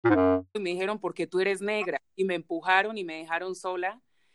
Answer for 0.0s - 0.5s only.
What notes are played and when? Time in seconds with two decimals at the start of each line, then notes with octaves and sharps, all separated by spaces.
0.05 A#2
0.10 G#2
0.15 F#2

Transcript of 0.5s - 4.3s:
Y me dijeron, porque tú eres negra. Y me empujaron y me dejaron sola.